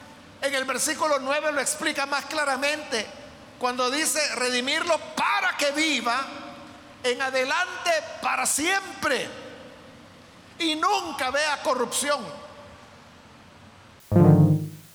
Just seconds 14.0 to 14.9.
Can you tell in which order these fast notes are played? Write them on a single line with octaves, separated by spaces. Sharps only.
G#2 F3 D3 D#3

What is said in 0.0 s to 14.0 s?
En el versículo 9 lo explica más claramente cuando dice redimirlo para que viva en adelante para siempre y nunca vea corrupción.